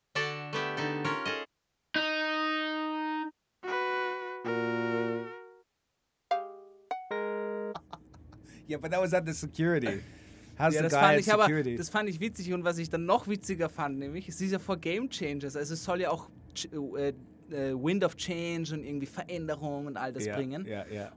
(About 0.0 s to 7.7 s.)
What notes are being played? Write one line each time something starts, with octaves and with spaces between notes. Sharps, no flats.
D3 D4 F#4 A4 D5 A5
A3 B3 G4 E5
D3 D#4 A4
C#4 F4 A#4 C#5
G#4 A4 D#5
D#4
F#4 B4
A#2 F#4 A#4
G#3 G4 F5
F#5
G#3 A#4 A#6